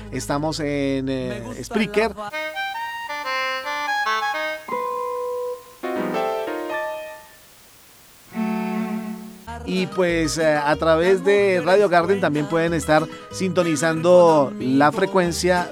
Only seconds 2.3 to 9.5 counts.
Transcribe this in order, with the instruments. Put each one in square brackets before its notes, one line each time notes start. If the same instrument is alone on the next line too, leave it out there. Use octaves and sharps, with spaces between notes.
[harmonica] D#4
G5
A#5
D4
C4
D4
G#5
A3
G#5
D#4
[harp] B4 C6
[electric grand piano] C4 F4 F#4 D#5
F3 G3 G#3 B3 D#4
G4 A4 C5 D5 E5 G5
D#4 F4 A#4 C#5
D#5 A5 D6 A6
[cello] F#3 A3